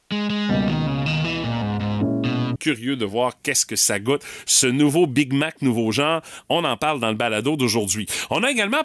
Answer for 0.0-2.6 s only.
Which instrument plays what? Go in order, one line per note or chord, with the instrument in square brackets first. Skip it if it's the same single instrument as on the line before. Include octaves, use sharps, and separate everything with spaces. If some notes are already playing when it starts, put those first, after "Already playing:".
[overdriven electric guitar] G#3
G#3
[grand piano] C#2 B2 A#3 [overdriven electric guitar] G3
[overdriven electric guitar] D#3
C#3
D#3
E3
A#2
G#2
G#2
[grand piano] A#2 G#3 C#4 E4
[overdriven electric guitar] B2